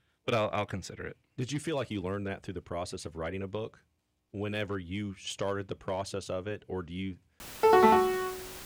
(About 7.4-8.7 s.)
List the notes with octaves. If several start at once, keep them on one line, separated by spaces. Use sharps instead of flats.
A4
F#4
A3
F#4